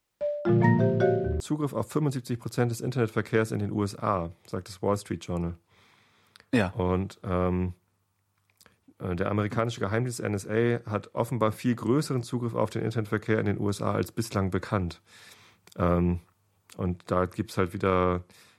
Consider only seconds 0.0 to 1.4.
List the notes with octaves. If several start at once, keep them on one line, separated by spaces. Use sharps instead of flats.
D5
A#2 D3 F3 G#3 F4
A2 F3 A#3 A#5 A#6
G4 C5 E5
F#4 G4 C#5 D#5 F5
D#2